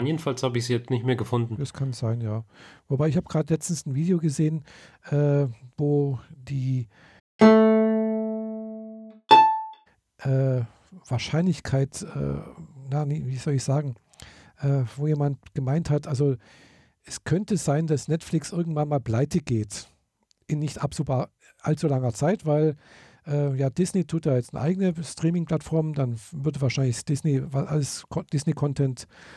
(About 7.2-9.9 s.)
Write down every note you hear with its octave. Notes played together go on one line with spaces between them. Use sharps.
A3
A5